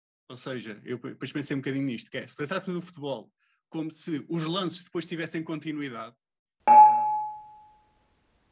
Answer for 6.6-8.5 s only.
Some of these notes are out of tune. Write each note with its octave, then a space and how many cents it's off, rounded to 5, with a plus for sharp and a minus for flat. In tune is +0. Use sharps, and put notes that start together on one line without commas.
G#5 +40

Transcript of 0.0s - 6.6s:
ou seja, eu depois pensei um bocadinho nisto, que é, se pensássemos no futebol como se os lances depois tivessem continuidade,